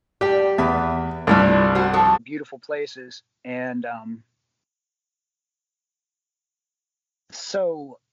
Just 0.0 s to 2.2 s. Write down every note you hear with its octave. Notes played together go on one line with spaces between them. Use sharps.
G3 G4 G5
E2 B4 E5
C2 G2 G3 E4 F4
F#4 C5
F3 F#4 A4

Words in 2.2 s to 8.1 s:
beautiful places, and um, so